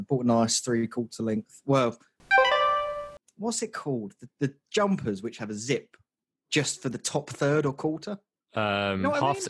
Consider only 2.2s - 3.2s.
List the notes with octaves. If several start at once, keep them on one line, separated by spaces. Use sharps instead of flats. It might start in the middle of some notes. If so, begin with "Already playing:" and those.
G5
C5
B5
D5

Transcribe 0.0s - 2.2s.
I bought a nice three quarter length. Well,